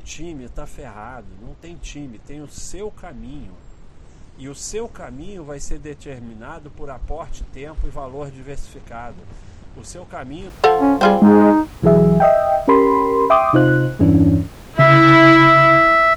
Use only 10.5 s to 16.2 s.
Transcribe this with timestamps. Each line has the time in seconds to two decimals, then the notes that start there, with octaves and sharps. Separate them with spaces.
10.64 F3 A4 F#5
10.80 C#4
11.01 G3 C4 F4 G#4
11.22 G#3 D#4
11.82 B1 E3 F#3 G#4 E5
12.20 D#5 E5 G5
12.68 C#4 G4 A#4 B5 C6
13.30 E5 G5 C6 D6 D#6
13.53 C3 D#4 F4 C5 F#6
13.99 E2 G2 E3 C#4 D4
14.79 C#3 E4 E5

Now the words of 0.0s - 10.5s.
time, está ferrado. Não tem time, tem o seu caminho. E o seu caminho vai ser determinado por aporte, tempo e valor diversificado. O seu caminho